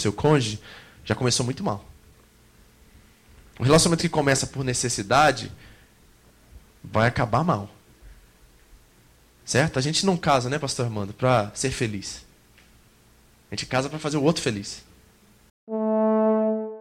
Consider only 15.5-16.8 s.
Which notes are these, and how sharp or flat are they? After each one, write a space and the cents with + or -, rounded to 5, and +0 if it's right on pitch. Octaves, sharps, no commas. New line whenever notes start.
A3 -15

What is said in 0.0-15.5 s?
seu cônjuge, já começou muito mal. O relacionamento que começa por necessidade vai acabar mal. Certo? A gente não casa, né, pastor Armando, para ser feliz. A gente casa para fazer o outro feliz.